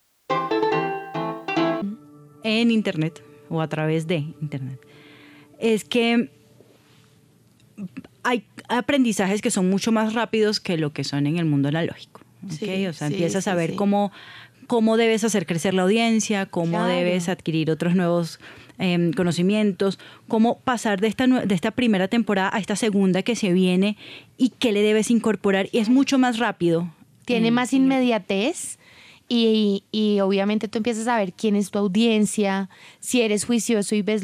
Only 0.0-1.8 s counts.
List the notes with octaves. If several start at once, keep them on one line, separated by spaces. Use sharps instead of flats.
E3 C4 G4 C5
E4 A4
A4
E3 C4 G4
E3 A3 C4
G4
E3 A3 C4 E4